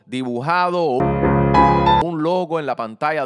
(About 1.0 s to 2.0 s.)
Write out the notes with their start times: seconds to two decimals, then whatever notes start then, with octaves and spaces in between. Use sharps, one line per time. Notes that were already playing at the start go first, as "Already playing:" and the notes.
Already playing: C#2 C#3 F3
1.23 C#2 C#3 F3
1.54 C#2 C#3 F3 G#5 B5
1.86 A5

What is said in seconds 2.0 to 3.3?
un logo en la pantalla